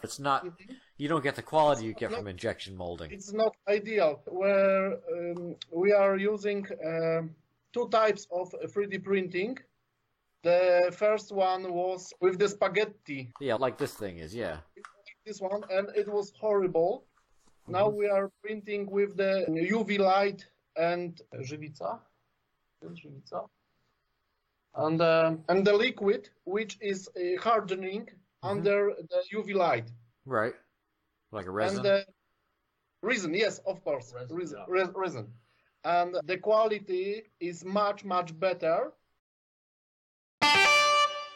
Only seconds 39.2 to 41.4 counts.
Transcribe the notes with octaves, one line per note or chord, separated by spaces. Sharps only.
D4
G4
D5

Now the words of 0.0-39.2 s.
It's not. You don't get the quality you get from injection molding. it's not ideal. Where um, we are using um two types of 3D printing. The first one was with the spaghetti, Yeah, like this thing is, yeah. this one, and it was horrible. Now we are printing with the UV light and żywica, and uh, and the liquid which is uh, hardening under the UV light. Right. Like a resin. And the reason, yes, of course, Resin, reason, yeah. re- reason. And the quality is much, much better.